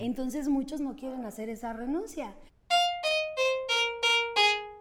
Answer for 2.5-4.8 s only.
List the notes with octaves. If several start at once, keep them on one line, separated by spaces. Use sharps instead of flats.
F5
D#5
C5
A#4
A#4
G#4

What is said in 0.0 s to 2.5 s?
Entonces muchos no quieren hacer esa renuncia